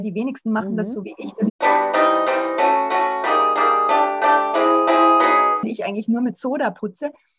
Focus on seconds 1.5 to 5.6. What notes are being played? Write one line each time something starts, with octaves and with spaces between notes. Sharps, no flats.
G3 B3 D4 F#4
E3 G3 C4 D#4
E3 G3 C4 D#4
A3 C#4 F#4
A3 C#4 F#4
G3 A#3 D#4 G#4
G3 A#3 D#4 G#4
A3 D4 G4
A3 D4 G4
G#3 C4 E4 G#4
G#3 C4 E4 G#4
F#3 B3 D#4 G#4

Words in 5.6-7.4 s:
ich eigentlich nur mit Soda putze,